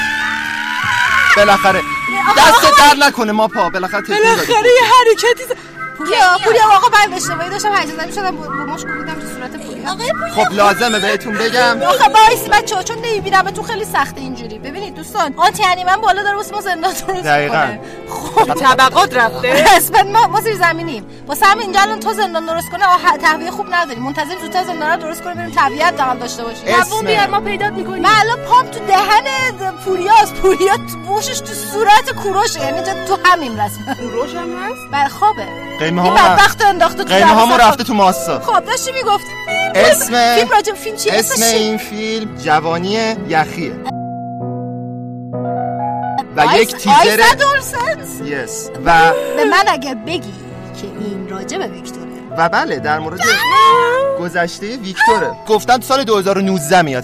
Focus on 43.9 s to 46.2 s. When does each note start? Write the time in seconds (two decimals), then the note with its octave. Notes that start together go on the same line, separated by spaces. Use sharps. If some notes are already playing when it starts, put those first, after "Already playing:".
Already playing: B2 F#3 B3 F5
44.41 B2 F#3 B3
45.33 B2 F#3 B3 D#5
45.45 F5
45.57 F#5
45.79 G#5
46.03 F#5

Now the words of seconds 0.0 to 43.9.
بالاخره دست در نکنه ما پا بالاخره تکون دادیم. بالاخره یه حرکتی پوریا پوریا آقا من اشتباهی داشتم هیجان زده شدم مشت کوبیدم تو صورت پوریا. خب لازمه بهتون بگم. آخه وایس بچه‌ها چون نمی‌بینم تو خیلی سخته اینجوری. ببینید دوستان آنتی انیمه بالا داره واسه ما زندان درست دقیقاً. خب. طبقات رفته. اسمت ما ما زیر زمینیم. واسه همین اینجا الان تو زندان درست کنه آه تهویه خوب نداریم منتظر زودتر زندان رو درست کنه بریم تهویه حداقل داشته باشیم. اسم. بیار ما پیدات می‌کنیم. من الان پام تو دهن پوریاست. پوریا بوشش تو صورت کوروشه. یعنی تو همین رسم. روشم هست؟ بر خوابه قیمه ها بدبخت انداخته تو قیمه دهن رفته تو ماسا خب داشتی می‌گفتی. اسم. فیلم راجب فیلم چی؟ اسم این فیلم جوانی یخیه.